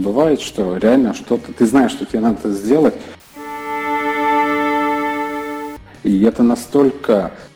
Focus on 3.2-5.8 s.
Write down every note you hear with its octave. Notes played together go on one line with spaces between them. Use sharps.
D4 A4